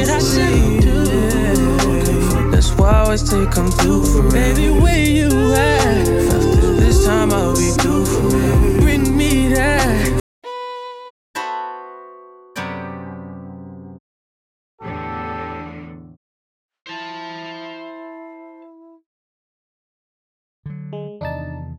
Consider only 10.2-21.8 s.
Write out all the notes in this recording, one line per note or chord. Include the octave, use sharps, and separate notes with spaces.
B4
B3 F#4 B4 C5 E5 A5
F#2 C3 B3 G4 D5
E2 A2 D3 G4 A4
E4 C5 A5
D3 F#3
G#3
E2 C3 D#3 D4 D#4 A5